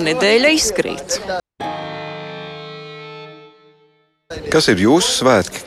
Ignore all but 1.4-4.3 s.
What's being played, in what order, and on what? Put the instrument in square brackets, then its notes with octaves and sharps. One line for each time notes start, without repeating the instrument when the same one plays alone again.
[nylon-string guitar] D#3 G#5 [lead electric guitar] A4 F5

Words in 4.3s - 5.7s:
Kas ir jūsu svētki?